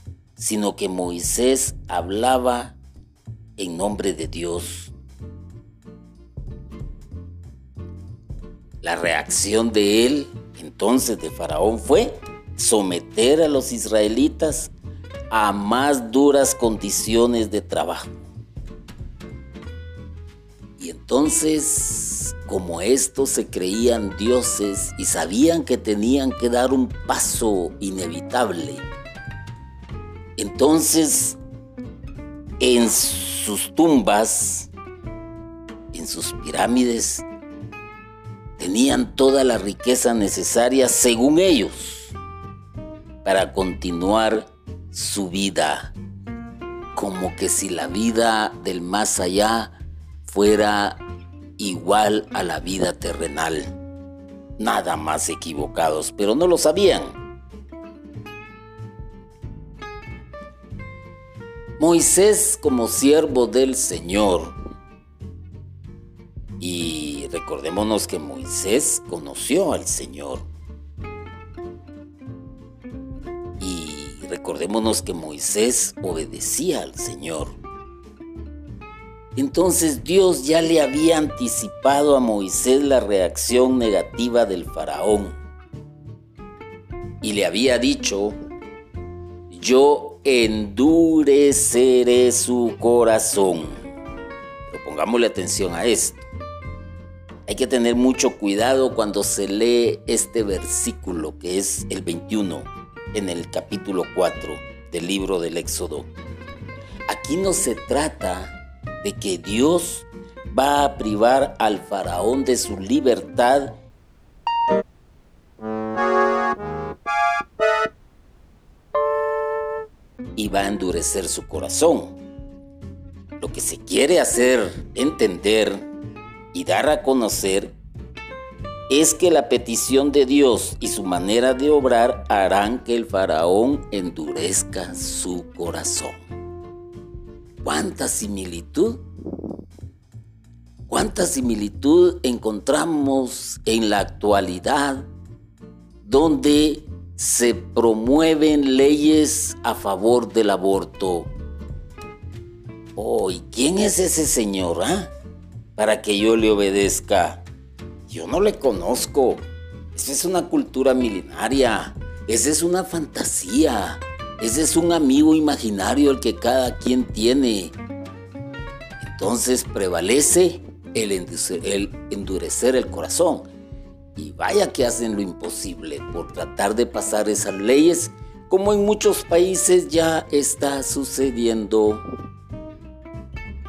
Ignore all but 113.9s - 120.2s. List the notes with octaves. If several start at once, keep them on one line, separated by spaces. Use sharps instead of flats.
A#5
G3 A#3 D#5
A2
A#3 F#4 G#4 C#5
D#2 G#3
F5 G#5 D6
A4 D#5 E5 D#6 F#6
A4 D5 C6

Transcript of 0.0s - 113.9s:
sino que Moisés hablaba en nombre de Dios. La reacción de él, entonces de Faraón, fue someter a los israelitas a más duras condiciones de trabajo. Y entonces, como estos se creían dioses y sabían que tenían que dar un paso inevitable, entonces en sus tumbas, en sus pirámides, tenían toda la riqueza necesaria según ellos para continuar su vida, como que si la vida del más allá fuera igual a la vida terrenal. Nada más equivocados, pero no lo sabían. Moisés como siervo del Señor. Y recordémonos que Moisés conoció al Señor. Recordémonos que Moisés obedecía al Señor. Entonces Dios ya le había anticipado a Moisés la reacción negativa del faraón. Y le había dicho, yo endureceré su corazón. Pero pongámosle atención a esto. Hay que tener mucho cuidado cuando se lee este versículo que es el 21 en el capítulo 4 del libro del Éxodo. Aquí no se trata de que Dios va a privar al faraón de su libertad